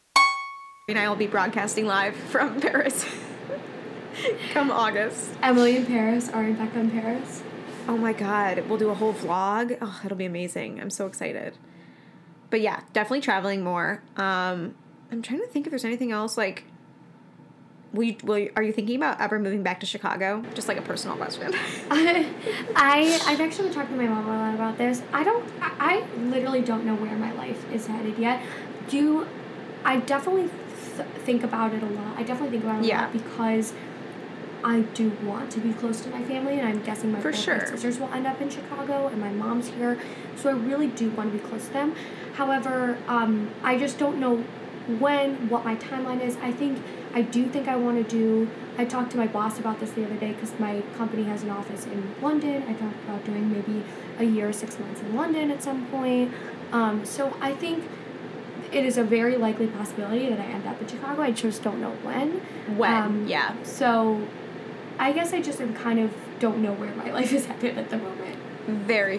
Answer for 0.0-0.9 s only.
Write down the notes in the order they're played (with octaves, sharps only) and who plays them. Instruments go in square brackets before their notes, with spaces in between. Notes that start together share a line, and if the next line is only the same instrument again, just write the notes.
[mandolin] C#6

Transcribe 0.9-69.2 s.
and I will be broadcasting live from Paris. Come August. Emily in Paris, Ari Becca in Paris. Oh my god, we'll do a whole vlog. Oh, it'll be amazing. I'm so excited. But yeah, definitely traveling more. Um, I'm trying to think if there's anything else like. Will you, will you, are you thinking about ever moving back to Chicago? Just like a personal question. I, I I've actually talked to my mom a lot about this. I don't. I, I literally don't know where my life is headed yet. Do I definitely th- think about it a lot. I definitely think about it a Yeah. lot because I do want to be close to my family, and I'm guessing my sure. my sisters will end up in Chicago, and my mom's here, so I really do want to be close to them. However, um, I just don't know when, what my timeline is. I think I do think I want to do. I talked to my boss about this the other day because my company has an office in London. I talked about doing maybe a year, or six months in London at some point. Um, so I think it is a very likely possibility that I end up in Chicago. I just don't know when. When, Um, yeah. So I guess I just am kind of don't know where my life is headed at the moment. Very